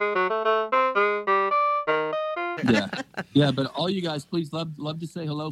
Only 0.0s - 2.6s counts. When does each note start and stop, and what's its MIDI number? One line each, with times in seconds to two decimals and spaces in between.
0.01 0.13 56
0.15 0.28 54
0.30 0.40 57
0.45 0.64 57
0.72 0.90 60
0.96 1.20 56
1.27 1.50 55
1.51 1.79 74
1.87 2.09 51
2.13 2.32 75
2.36 2.55 65